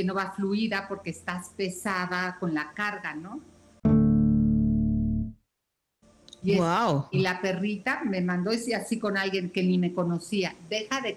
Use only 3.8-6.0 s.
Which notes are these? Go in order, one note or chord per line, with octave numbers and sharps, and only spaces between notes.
D1 F2 D3 A3